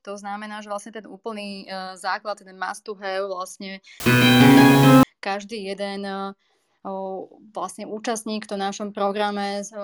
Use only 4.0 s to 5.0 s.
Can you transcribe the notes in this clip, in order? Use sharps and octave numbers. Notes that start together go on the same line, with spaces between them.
B2
G5
C#3
G#5
C#4
C4